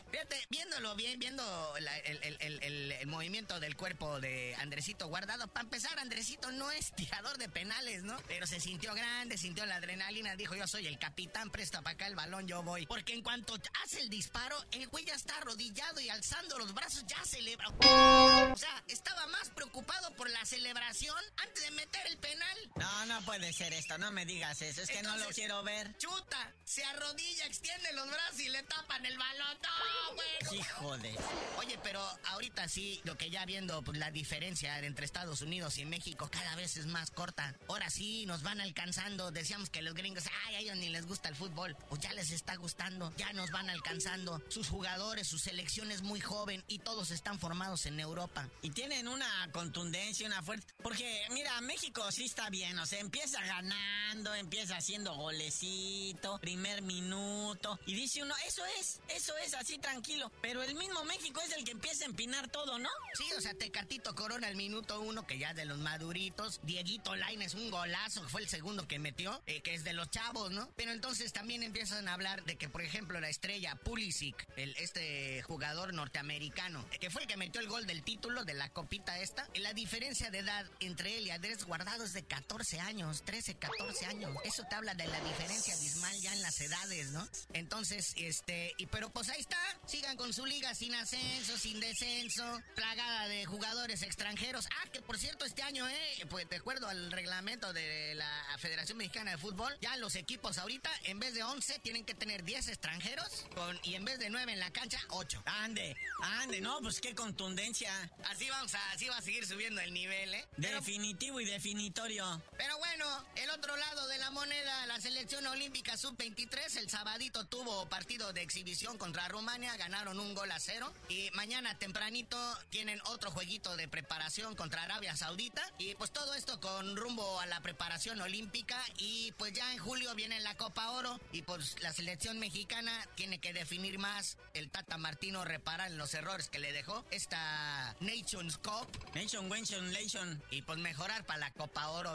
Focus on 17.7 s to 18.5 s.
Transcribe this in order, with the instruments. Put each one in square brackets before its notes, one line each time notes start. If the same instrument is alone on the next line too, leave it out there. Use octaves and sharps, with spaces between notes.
[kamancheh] C4 [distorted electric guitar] C#5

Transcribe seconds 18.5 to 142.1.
O sea, estaba más preocupado por la celebración antes de meter el penal. No, no puede ser esto, no me digas eso, es que no lo quiero ver. Chuta, se arrodilla, extiende los brazos y le tapan el balón. ¡No, güey! Hijo Oye, pero ahorita sí, lo que ya viendo pues, la diferencia entre Estados Unidos y México cada vez es más corta. Ahora sí, nos van alcanzando. Decíamos que los gringos, ay, a ellos ni les gusta el fútbol. Pues ya les está gustando, ya nos van alcanzando. Sus jugadores, su selección es muy joven y todos están formados en Europa. Y tienen una contundencia, una fuerza. Porque, mira, México sí está bien, o sea, empieza ganando, empieza haciendo golecito, primer minuto, y dice uno, eso es, eso es así tranquilo. Pero el mismo México es el que empieza a empinar todo, ¿no? Sí, o sea, Tecatito Corona el minuto uno, que ya de los maduritos. Dieguito es un golazo, fue el segundo que metió, eh, que es de los chavos, ¿no? Pero entonces también empiezan a hablar de que, por ejemplo, la estrella Pulisic, el, este jugador norteamericano, que fue el que metió el gol del título de la copita esta, la diferencia de edad entre él y Andrés Guardado es de 14 años, 13, 14 años. Eso te habla de la diferencia dismal ya en las edades, ¿no? Entonces, este, y pero pues ahí está, sigan con su liga sin ascenso, sin descenso, plagada de jugadores extranjeros. Ah, que por cierto, este año, eh, pues de acuerdo al reglamento de la Federación Mexicana de Fútbol, ya los equipos ahorita, en vez de 11, tienen que tener 10 extranjeros, con, y en vez de 9 en la cancha, 8. Ande, ande, no, pues qué contundencia. Así vamos a, así va a seguir subiendo el nivel, ¿eh? Definitivo y definitorio. Pero bueno, el otro lado de la moneda, la selección olímpica sub-23, el sabadito tuvo partido de exhibición contra Rumania, ganaron un gol a. Y mañana tempranito tienen otro jueguito de preparación contra Arabia Saudita. Y pues todo esto con rumbo a la preparación olímpica. Y pues ya en julio viene la Copa Oro. Y pues la selección mexicana tiene que definir más. El Tata Martino reparar los errores que le dejó esta Nations Cup. Nation, Nation, Nation. Y pues mejorar para la Copa Oro.